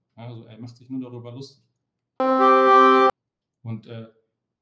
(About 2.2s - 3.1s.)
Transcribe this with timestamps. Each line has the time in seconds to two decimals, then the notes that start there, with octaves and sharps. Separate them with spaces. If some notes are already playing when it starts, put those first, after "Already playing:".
Already playing: C4
2.40 G4
2.70 C4